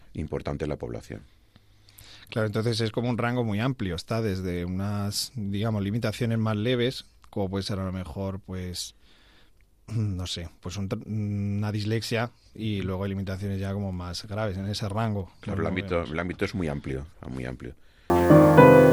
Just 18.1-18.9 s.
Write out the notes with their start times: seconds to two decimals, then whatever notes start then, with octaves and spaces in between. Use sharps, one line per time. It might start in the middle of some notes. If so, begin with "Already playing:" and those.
Already playing: F2
18.30 D#3 D5
18.57 C3 B4